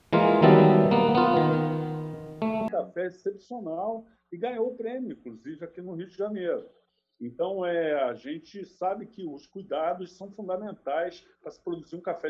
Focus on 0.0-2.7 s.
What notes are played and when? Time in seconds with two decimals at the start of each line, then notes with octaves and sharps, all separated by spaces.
0.13 E3 G#3 A#3 F4
0.42 D#3 F#3 G3 B3 E5 A5
0.91 A#3 B3
1.15 B3 F4
1.37 D#3
2.42 A3